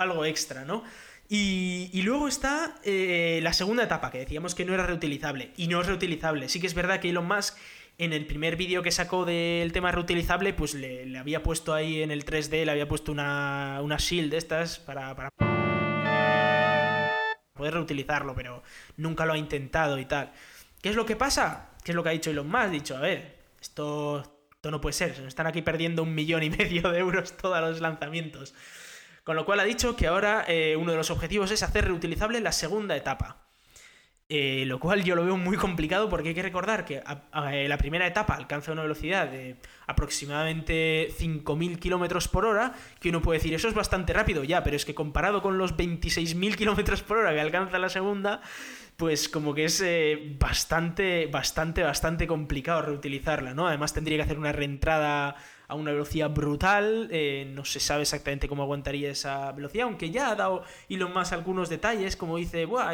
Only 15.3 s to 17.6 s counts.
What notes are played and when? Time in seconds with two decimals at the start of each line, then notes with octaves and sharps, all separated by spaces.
15.41 F#2 A2 D#3 G#3 D4 F4
16.05 A4 D#5 F#5 A5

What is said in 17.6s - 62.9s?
poder reutilizarlo, pero nunca lo ha intentado y tal. ¿Qué es lo que pasa? ¿Qué es lo que ha dicho Elon Musk? Ha dicho, a ver, esto, esto no puede ser, se nos están aquí perdiendo un millón y medio de euros todos los lanzamientos. Con lo cual ha dicho que ahora eh, uno de los objetivos es hacer reutilizable la segunda etapa. Eh, lo cual yo lo veo muy complicado porque hay que recordar que eh, la primera etapa alcanza una velocidad de aproximadamente 5.000 kilómetros por hora, que uno puede decir, eso es bastante rápido ya, pero es que comparado con los 26.000 kilómetros por hora que alcanza la segunda, pues como que es eh, bastante, bastante, bastante complicado reutilizarla, ¿no? Además tendría que hacer una reentrada a una velocidad brutal, eh, no se sabe exactamente cómo aguantaría esa velocidad, aunque ya ha dado Elon Musk algunos detalles, como dice, Buah,